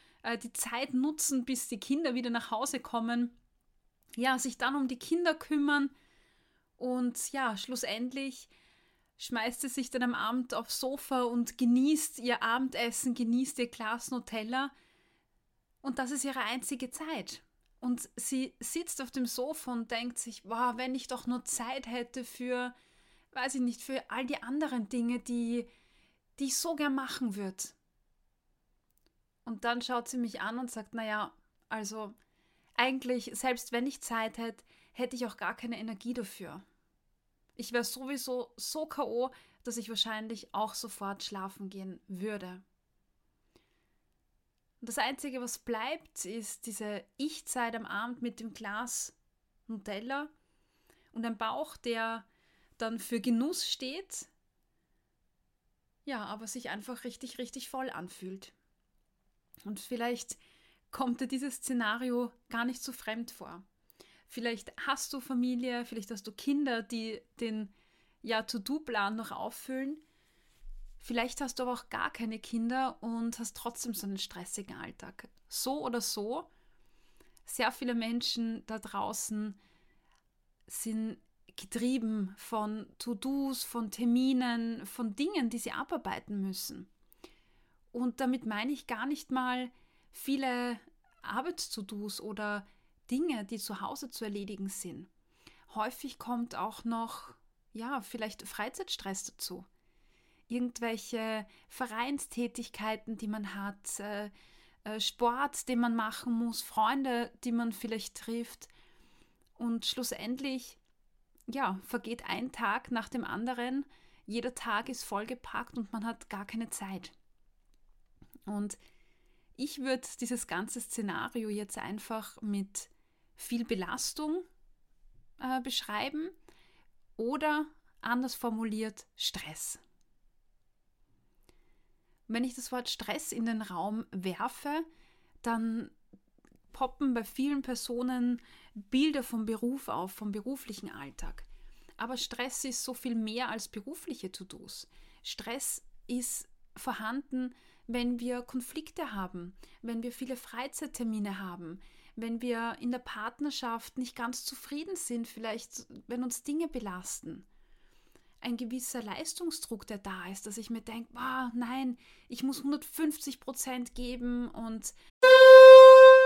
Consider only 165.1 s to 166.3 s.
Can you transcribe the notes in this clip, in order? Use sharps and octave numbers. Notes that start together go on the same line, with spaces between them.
C5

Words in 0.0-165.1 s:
äh, die Zeit nutzen, bis die Kinder wieder nach Hause kommen. Ja, sich dann um die Kinder kümmern und ja, schlussendlich schmeißt sie sich dann am Abend aufs Sofa und genießt ihr Abendessen, genießt ihr Glas Nutella. Und das ist ihre einzige Zeit. Und sie sitzt auf dem Sofa und denkt sich, wow, wenn ich doch nur Zeit hätte für, weiß ich nicht, für all die anderen Dinge, die, die ich so gern machen würde. Und dann schaut sie mich an und sagt, naja, also eigentlich, selbst wenn ich Zeit hätte, hätte ich auch gar keine Energie dafür. Ich wäre sowieso so KO, dass ich wahrscheinlich auch sofort schlafen gehen würde. Und das Einzige, was bleibt, ist diese Ich-Zeit am Abend mit dem Glas Nutella und ein Bauch, der dann für Genuss steht, ja, aber sich einfach richtig, richtig voll anfühlt. Und vielleicht kommt dir dieses Szenario gar nicht so fremd vor. Vielleicht hast du Familie, vielleicht hast du Kinder, die den ja, To-Do-Plan noch auffüllen. Vielleicht hast du aber auch gar keine Kinder und hast trotzdem so einen stressigen Alltag. So oder so, sehr viele Menschen da draußen sind getrieben von To-Dos, von Terminen, von Dingen, die sie abarbeiten müssen. Und damit meine ich gar nicht mal viele Arbeits-To-Dos oder Dinge, die zu Hause zu erledigen sind. Häufig kommt auch noch, ja, vielleicht Freizeitstress dazu. Irgendwelche Vereinstätigkeiten, die man hat, äh, äh, Sport, den man machen muss, Freunde, die man vielleicht trifft. Und schlussendlich, ja, vergeht ein Tag nach dem anderen. Jeder Tag ist vollgepackt und man hat gar keine Zeit. Und ich würde dieses ganze Szenario jetzt einfach mit viel Belastung äh, beschreiben, oder anders formuliert Stress. Wenn ich das Wort Stress in den Raum werfe, dann poppen bei vielen Personen Bilder vom Beruf auf, vom beruflichen Alltag. Aber Stress ist so viel mehr als berufliche To-Dos. Stress ist vorhanden, wenn wir Konflikte haben, wenn wir viele Freizeittermine haben, wenn wir in der Partnerschaft nicht ganz zufrieden sind, vielleicht wenn uns Dinge belasten ein gewisser Leistungsdruck, der da ist, dass ich mir denke, wow, nein, ich muss 150 Prozent geben und